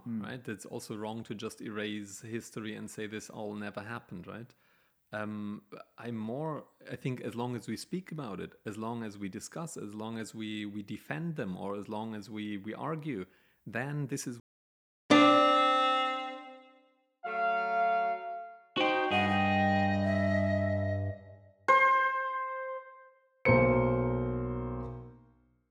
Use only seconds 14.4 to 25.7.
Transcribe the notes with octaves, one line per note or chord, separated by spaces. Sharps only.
C4 D4
F#3 A3 F5
D#4 F#4 C5 G5
G2 G#4 D#5 F#5
G5
E5
C5
B1 A#3 A#4 C5 C#7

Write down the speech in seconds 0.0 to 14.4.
right? It's also wrong to just erase history and say this all never happened, right? Um, I'm more, I think, as long as we speak about it, as long as we discuss, as long as we, we defend them, or as long as we, we argue, then this is